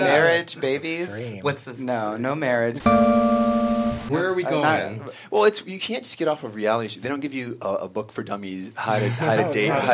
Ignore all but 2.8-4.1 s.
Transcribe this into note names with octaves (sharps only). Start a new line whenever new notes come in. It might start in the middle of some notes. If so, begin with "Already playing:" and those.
A3 A#3 D5 F5 D6